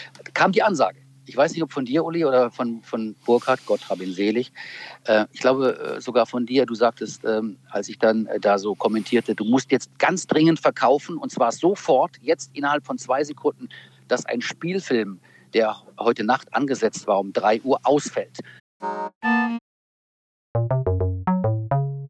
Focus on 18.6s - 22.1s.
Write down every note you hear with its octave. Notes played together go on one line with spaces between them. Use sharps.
F#3 G#3 D#4
A#3 B3 A5
A#2
C3
F#2
F#2
F#3
A2
C#3